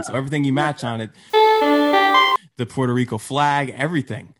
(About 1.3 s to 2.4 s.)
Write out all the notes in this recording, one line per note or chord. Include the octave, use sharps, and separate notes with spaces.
A4
D4
G4
C6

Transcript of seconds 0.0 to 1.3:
So everything you match on it,